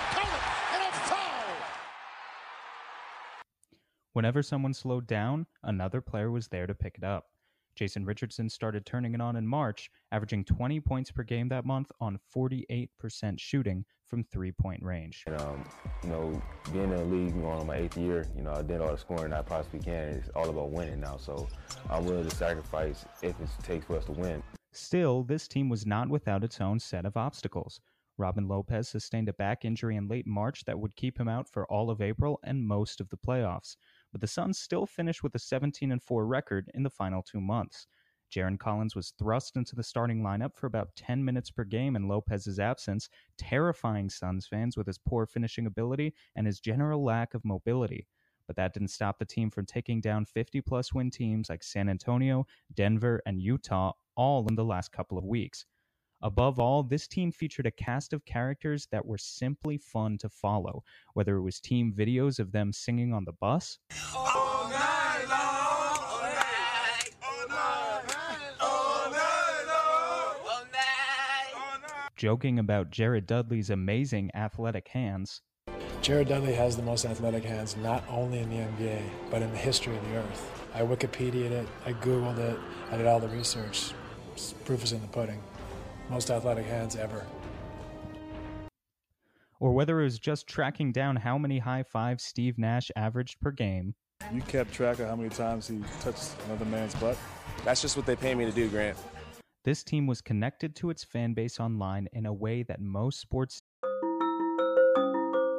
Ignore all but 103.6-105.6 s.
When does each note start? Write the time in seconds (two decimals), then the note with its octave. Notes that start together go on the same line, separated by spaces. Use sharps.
103.83 C5 D#6
104.02 E4
104.20 E4 E6
104.40 E4
104.58 C5 E6
104.77 C5
104.95 C#4 D#6
105.14 E4
105.33 C5 D6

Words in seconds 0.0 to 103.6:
Count it, and a foul. Whenever someone slowed down, another player was there to pick it up. Jason Richardson started turning it on in March, averaging 20 points per game that month on 48% shooting from three point range. And, um, you know, being in the league, going on my eighth year, you know, I did all the scoring I possibly can. It's all about winning now, so I'm willing to sacrifice if it takes for us to win. Still, this team was not without its own set of obstacles. Robin Lopez sustained a back injury in late March that would keep him out for all of April and most of the playoffs but the Suns still finished with a 17 and 4 record in the final two months. Jarron Collins was thrust into the starting lineup for about 10 minutes per game in Lopez's absence, terrifying Suns fans with his poor finishing ability and his general lack of mobility. But that didn't stop the team from taking down 50 plus win teams like San Antonio, Denver, and Utah all in the last couple of weeks. Above all, this team featured a cast of characters that were simply fun to follow, whether it was team videos of them singing on the bus, All night long, all night, all night, all night joking about Jared Dudley's amazing athletic hands, Jared Dudley has the most athletic hands not only in the NBA, but in the history of the earth. I Wikipedia'd it, I Googled it, I did all the research. Proof is in the pudding. Most athletic hands ever. or whether it was just tracking down how many high fives Steve Nash averaged per game. You kept track of how many times he touched another man's butt? That's just what they pay me to do, Grant. This team was connected to its fan base online in a way that most sports